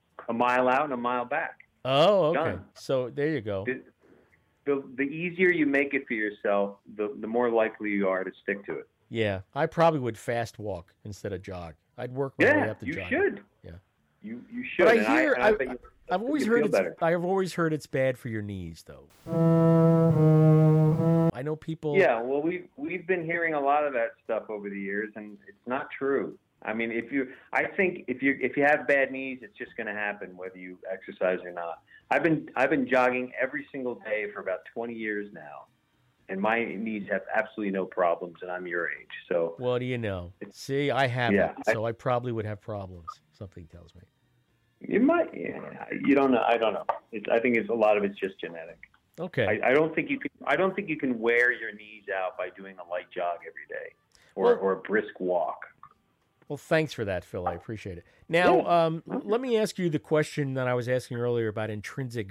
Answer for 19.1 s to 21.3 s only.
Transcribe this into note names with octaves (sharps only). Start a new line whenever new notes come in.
E3
D#3
E3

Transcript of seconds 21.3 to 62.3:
I know people Yeah, well, we've we've been hearing a lot of that stuff over the years, and it's not true. I mean, if you, I think if you if you have bad knees, it's just going to happen whether you exercise or not. I've been I've been jogging every single day for about 20 years now, and my knees have absolutely no problems, and I'm your age. So What do you know? See, I haven't, Yeah, I- so I probably would have problems. Something tells me. you might, yeah, you don't know. I don't know. It's, I think it's a lot of it's just genetic. Okay. I, I don't think you can. I don't think you can wear your knees out by doing a light jog every day or Well- or a brisk walk. Well, thanks for that, Phil. I appreciate it. Now, um, let me ask you the question that I was asking earlier about intrinsic